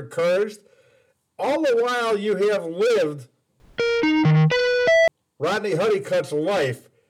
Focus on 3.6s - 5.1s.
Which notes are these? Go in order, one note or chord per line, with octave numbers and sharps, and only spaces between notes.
A#4
D#4
D#3
B4
E5